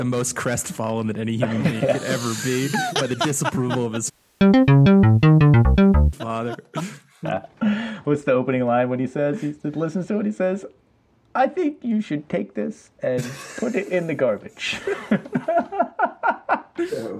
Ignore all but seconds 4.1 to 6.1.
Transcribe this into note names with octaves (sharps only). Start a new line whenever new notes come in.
G3
C4
C#3
G3
A2
D#3
D3
A#2
C2
G3
D2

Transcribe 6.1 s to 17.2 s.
father. what's the opening line when he says he listens to what He says. I think you should take this and put it in the garbage. So